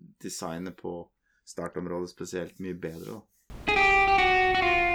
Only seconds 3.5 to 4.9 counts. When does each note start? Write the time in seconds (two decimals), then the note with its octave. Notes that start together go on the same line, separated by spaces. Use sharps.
3.69 G#4
3.76 G4
4.08 G4
4.18 F#4
4.55 F#4
4.62 F4